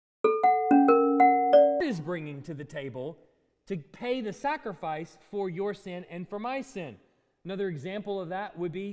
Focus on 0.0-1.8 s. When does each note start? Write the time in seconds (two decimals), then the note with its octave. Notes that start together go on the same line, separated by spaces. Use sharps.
0.24 A4
0.43 F#5
0.71 C#4
0.88 A#4
1.20 F#5
1.53 D5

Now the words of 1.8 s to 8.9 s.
is bringing to the table to pay the sacrifice for your sin and for my sin. Another example of that would be